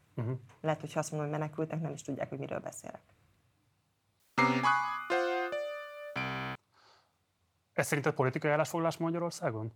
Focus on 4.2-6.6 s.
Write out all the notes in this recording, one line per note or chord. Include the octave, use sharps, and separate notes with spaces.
C3 B3 C#4 A#5 D6 C7
G#5 B5 C#6 D#6 F#6
F4 C5 F#5
D5
C2 D7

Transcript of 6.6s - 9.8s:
Ez szerinted politikai állásfoglalás Magyarországon?